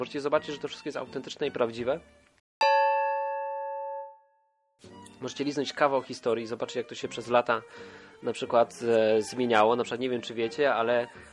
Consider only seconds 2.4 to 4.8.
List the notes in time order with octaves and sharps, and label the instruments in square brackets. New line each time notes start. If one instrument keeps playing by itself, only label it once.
[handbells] C#5 A5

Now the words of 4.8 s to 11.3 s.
Możecie liznąć kawał historii, zobaczyć jak to się przez lata na przykład e, zmieniało. Na przykład nie wiem czy wiecie, ale